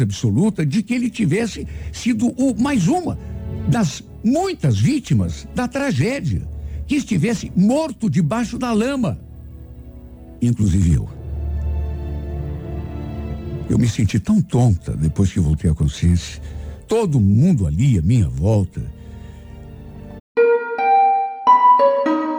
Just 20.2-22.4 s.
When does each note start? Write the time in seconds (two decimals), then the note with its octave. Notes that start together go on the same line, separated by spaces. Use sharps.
20.37 A#4
20.78 G5
21.47 B5
21.79 C#5
22.06 D#4